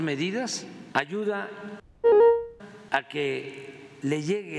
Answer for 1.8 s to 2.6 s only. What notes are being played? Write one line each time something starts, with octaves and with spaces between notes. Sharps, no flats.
A#4
G#4
A#4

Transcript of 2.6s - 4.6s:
a que le llegue